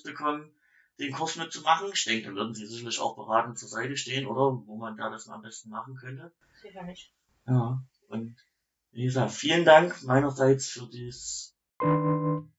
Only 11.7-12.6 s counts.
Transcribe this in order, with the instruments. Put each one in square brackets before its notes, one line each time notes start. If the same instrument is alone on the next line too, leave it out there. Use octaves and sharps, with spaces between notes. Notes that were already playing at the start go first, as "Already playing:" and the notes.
[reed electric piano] D#3 D4 B4 C6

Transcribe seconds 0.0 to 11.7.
bekommen, den Kurs mitzumachen. Ich denke, dann würden Sie sicherlich auch beratend zur Seite stehen, oder? Wo man da das am besten machen könnte. Sicherlich. Ja, und wie gesagt, vielen Dank meinerseits für das